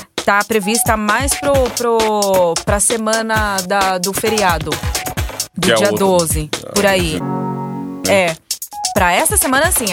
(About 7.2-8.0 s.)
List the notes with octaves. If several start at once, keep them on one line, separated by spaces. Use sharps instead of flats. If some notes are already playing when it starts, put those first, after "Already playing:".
Already playing: C#3 F#3 A#3 C#4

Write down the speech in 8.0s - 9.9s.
né? É. Pra essa semana, sim.